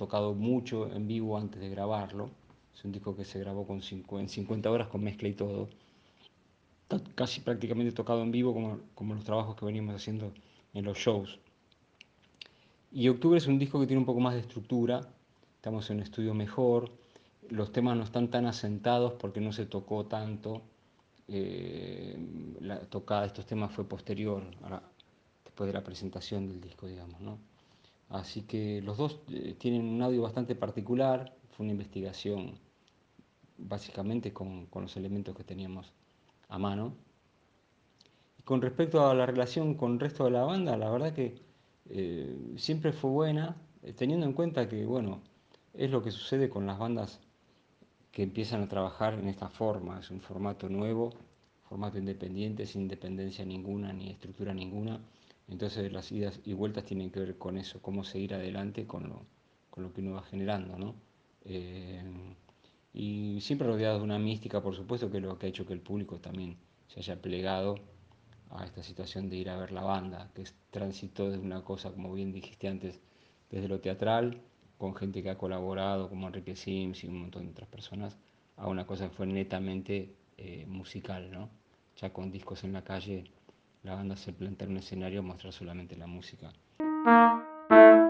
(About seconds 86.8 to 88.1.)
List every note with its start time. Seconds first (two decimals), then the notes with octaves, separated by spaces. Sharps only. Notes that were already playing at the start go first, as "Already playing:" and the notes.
Already playing: D#4
87.06 A#3
87.71 A3 E4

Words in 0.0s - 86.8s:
tocado mucho en vivo antes de grabarlo. Es un disco que se grabó con en 50 horas con mezcla y todo. Está casi prácticamente tocado en vivo como, como los trabajos que veníamos haciendo en los shows. Y Octubre es un disco que tiene un poco más de estructura. Estamos en un estudio mejor. Los temas no están tan asentados porque no se tocó tanto. Eh, la tocada de estos temas fue posterior, después de la presentación del disco, digamos, ¿no? Así que los dos eh, tienen un audio bastante particular, fue una investigación básicamente con, los elementos que teníamos a mano. Con respecto a la relación con el resto de la banda, la verdad que eh, siempre fue buena, teniendo en cuenta que, bueno, es lo que sucede con las bandas que empiezan a trabajar en esta forma, es un formato nuevo, formato independiente, sin dependencia ninguna ni estructura ninguna. Entonces las idas y vueltas tienen que ver con eso, cómo seguir adelante con lo, con lo que uno va generando, ¿no? Eh, y siempre rodeado de una mística, por supuesto, que es lo que ha hecho que el público también se haya plegado a esta situación de ir a ver la banda, que es transitó de una cosa, como bien dijiste antes, desde lo teatral, con gente que ha colaborado, como Enrique Sims y un montón de otras personas, a una cosa que fue netamente eh, musical, ¿no? Ya con discos en la calle, la banda se plantea en un escenario mostrar solamente la música.